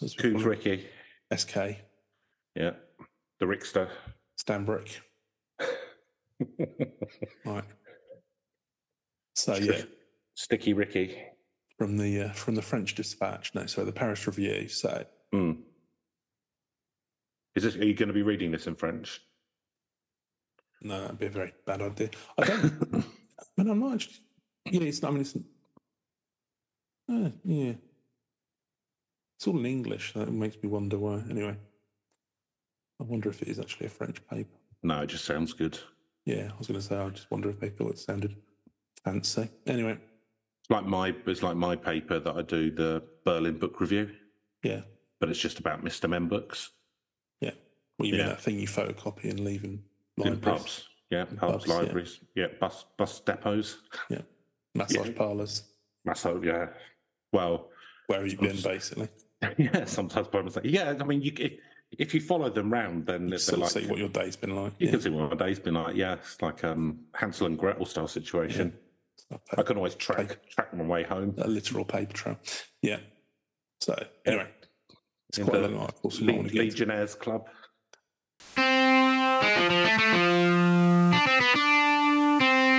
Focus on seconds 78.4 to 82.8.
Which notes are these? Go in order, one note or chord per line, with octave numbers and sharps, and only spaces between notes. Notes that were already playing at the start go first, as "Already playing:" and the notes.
C4
G#3
F3
F3
A3
A3
F3
D4
C4
B3
D4
C4